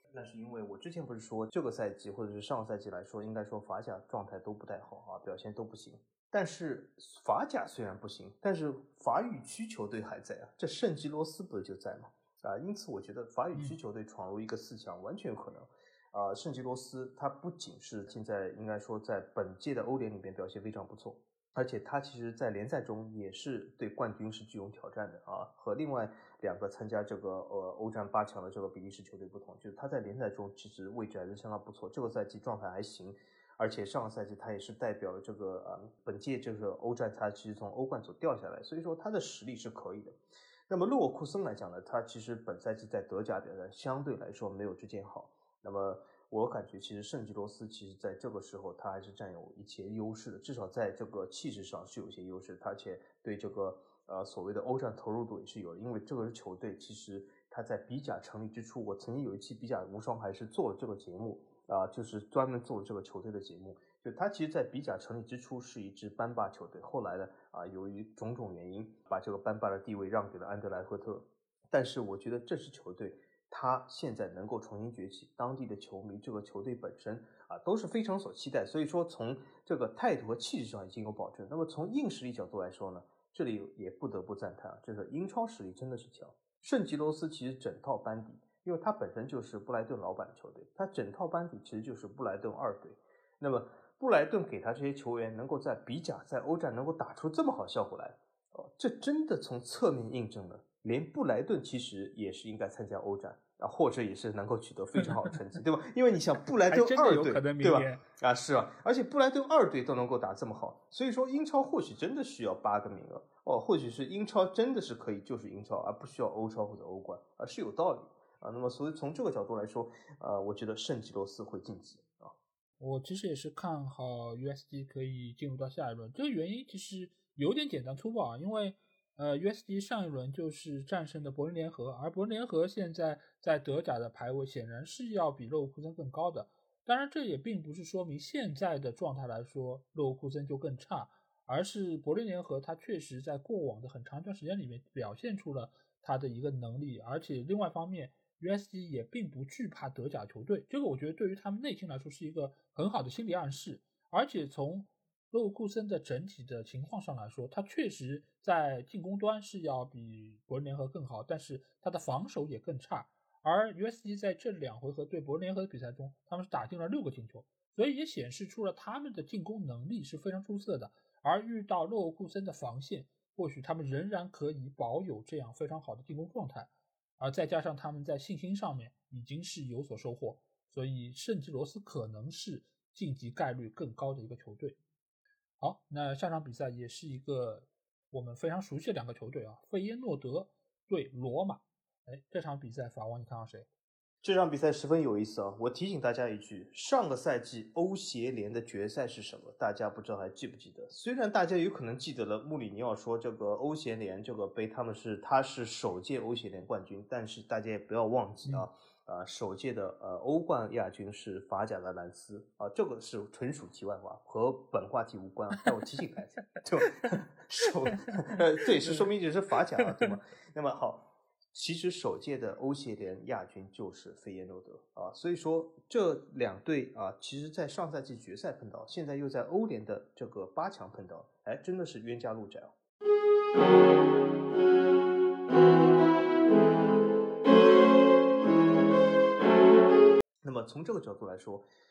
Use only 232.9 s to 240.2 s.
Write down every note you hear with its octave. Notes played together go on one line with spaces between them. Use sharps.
G#4
D#3 F#3 C#4
F#3 C#4 F#4
E3 C4 F#4
E4
E3 G#3 C4 A4
F#3 A3 C#4 C5
E3 G#3 C#4 C#5
C5
F#3 A3 C#4
G#4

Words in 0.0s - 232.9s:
那是因为我之前不是说这个赛季或者是上个赛季来说，应该说法甲状态都不太好啊，表现都不行。但是法甲虽然不行，但是法语区球队还在啊，这圣吉罗斯不是就在吗？啊，因此我觉得法语区球队闯入一个四强完全有可能。啊，圣吉罗斯他不仅是现在应该说在本届的欧联里面表现非常不错。而且他其实，在联赛中也是对冠军是具有挑战的啊。和另外两个参加这个呃欧战八强的这个比利时球队不同，就是他在联赛中其实位置还是相当不错。这个赛季状态还行，而且上个赛季他也是代表了这个呃本届这个欧战，他其实从欧冠组掉下来，所以说他的实力是可以的。那么洛库森来讲呢，他其实本赛季在德甲表现相对来说没有之前好。那么我感觉，其实圣吉罗斯其实在这个时候，他还是占有一些优势的，至少在这个气势上是有些优势，而且对这个呃所谓的欧战投入度也是有的。因为这个球队其实他在比甲成立之初，我曾经有一期比甲无双还是做了这个节目啊，就是专门做这个球队的节目。就他其实，在比甲成立之初是一支班霸球队，后来呢啊，由于种种原因，把这个班霸的地位让给了安德莱赫特。但是我觉得这支球队。他现在能够重新崛起，当地的球迷、这个球队本身啊都是非常所期待，所以说从这个态度和气质上已经有保证。那么从硬实力角度来说呢，这里也不得不赞叹啊，就是英超实力真的是强。圣吉罗斯其实整套班底，因为他本身就是布莱顿老板的球队，他整套班底其实就是布莱顿二队。那么布莱顿给他这些球员能够在比甲、在欧战能够打出这么好效果来，哦，这真的从侧面印证了，连布莱顿其实也是应该参加欧战。啊，或者也是能够取得非常好的成绩，对吧？因为你想布莱顿二队，对吧？啊，是啊，而且布莱顿二队都能够打这么好，所以说英超或许真的需要八个名额哦，或许是英超真的是可以就是英超，而不需要欧超或者欧冠啊，是有道理啊。那么，所以从这个角度来说，呃，我觉得圣吉罗斯会晋级啊。我其实也是看好 USG 可以进入到下一轮，这个原因其实有点简单粗暴啊，因为。呃，USD 上一轮就是战胜的柏林联合，而柏林联合现在在德甲的排位显然是要比勒沃库森更高的。当然，这也并不是说明现在的状态来说勒沃库森就更差，而是柏林联合它确实在过往的很长一段时间里面表现出了他的一个能力，而且另外一方面，USD 也并不惧怕德甲球队，这个我觉得对于他们内心来说是一个很好的心理暗示，而且从。勒沃库森的整体的情况上来说，他确实在进攻端是要比柏林联合更好，但是他的防守也更差。而 USG 在这两回合对柏林联合的比赛中，他们是打进了六个进球，所以也显示出了他们的进攻能力是非常出色的。而遇到勒沃库森的防线，或许他们仍然可以保有这样非常好的进攻状态。而再加上他们在信心上面已经是有所收获，所以圣吉罗斯可能是晋级概率更高的一个球队。好，那下场比赛也是一个我们非常熟悉的两个球队啊，费耶诺德对罗马。哎，这场比赛法王你看到谁？这场比赛十分有意思啊！我提醒大家一句，上个赛季欧协联的决赛是什么？大家不知道还记不记得？虽然大家有可能记得了，穆里尼奥说这个欧协联这个杯他们是他是首届欧协联冠军，但是大家也不要忘记啊。啊，首届的呃欧冠亚军是法甲的兰斯啊，这个是纯属题外话，和本话题无关啊。但我提醒大家， 就首呃对，是说明这是法甲啊，对吗？那么好，其实首届的欧协联亚军就是费耶诺德啊，所以说这两队啊，其实在上赛季决赛碰到，现在又在欧联的这个八强碰到，哎，真的是冤家路窄啊。